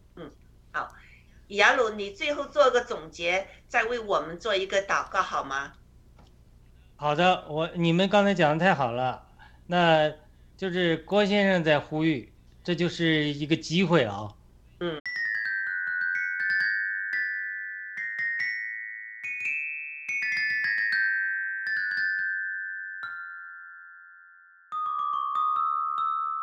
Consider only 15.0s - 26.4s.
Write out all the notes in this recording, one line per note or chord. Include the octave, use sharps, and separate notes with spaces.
B6
A#6
A6
G#6
G6
F#6
F#6
G6
B6 C#7
G6 A6
G6 A6
G#6 A#6
A6 B6
A#6 C7
A#6 C7
B6 C#7
C#7 D#7
D#7
D7 E7
C#7 D#7
A6 B6
C7
A6 B6
A6 B6
G#6 A#6
G#6 A#6
G6 A6
A6
F#6 G#6
G#6
G6 A6
G6
F6
D#6
D6
D6
C#6
D#6
E6
E6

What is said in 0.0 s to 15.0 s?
嗯。好，雅鲁，你最后做个总结，再为我们做一个祷告好吗？好的，我你们刚才讲的太好了，那就是郭先生在呼吁，这就是一个机会啊。嗯。